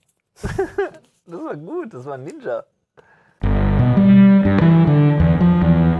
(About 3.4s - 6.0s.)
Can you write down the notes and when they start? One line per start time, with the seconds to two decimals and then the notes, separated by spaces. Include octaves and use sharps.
3.43 G1
3.79 B2
3.97 G3
4.45 G2
4.61 E3
4.87 D3
5.20 E2
5.41 F3
5.62 E2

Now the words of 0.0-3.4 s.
Das war gut, das war ein Ninja.